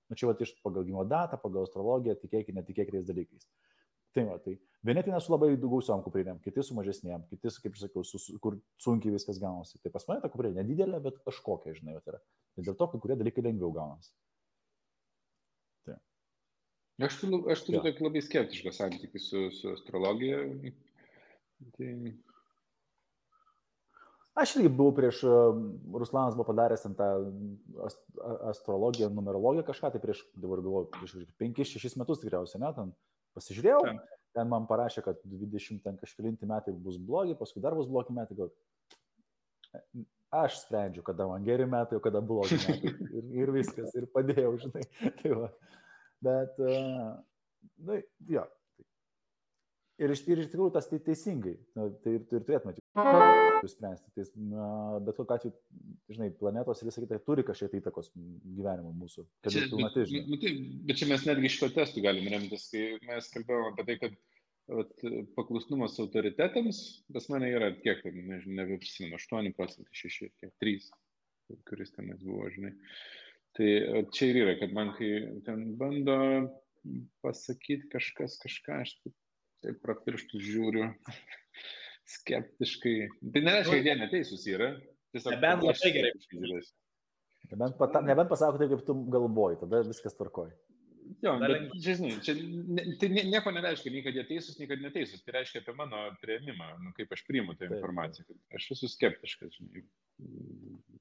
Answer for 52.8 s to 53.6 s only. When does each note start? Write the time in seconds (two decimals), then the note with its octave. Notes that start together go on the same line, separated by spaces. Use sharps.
52.96 G#3
53.04 C#4
53.12 F3
53.19 A4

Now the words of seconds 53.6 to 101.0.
jūs spręsti. Tai, na, bet kokiu atveju, žinai, planetos ir visą kitą turi kažkiek tai įtakos gyvenimui mūsų. Čia, bet, bet, tai, bet čia mes netgi šito testu galim remtis, kai mes kalbėjome apie tai, kad vat, paklusnumas autoritetams, pas mane yra kiek, nežinau, nebeprisimenu, 8 procentai, 6, kiek 3, kuris tenais buvo, žinai. Tai čia ir yra, kad man kai ten bando pasakyti kažkas kažką, aš taip taip pro pirštus žiūriu skeptiškai. Tai nereiškia, kad jie neteisūs yra. Tiesiog nebent labai gerai žiūrės. Nebent, pata, nebent pasako taip, kaip tu galvoji, tada viskas tvarkoji. Jo, bet, žinai, čia ne, tai nieko nereiškia, nei kad jie teisūs, nei kad neteisūs. Tai reiškia apie mano prieimimą, nu, kaip aš priimu tą informaciją. Aš esu skeptiškas, žinai,